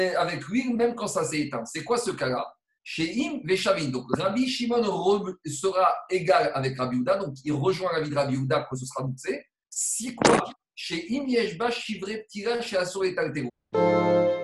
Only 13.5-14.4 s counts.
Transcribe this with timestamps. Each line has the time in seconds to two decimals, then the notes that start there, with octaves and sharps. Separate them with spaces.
13.74 G#2 F3 A4 C5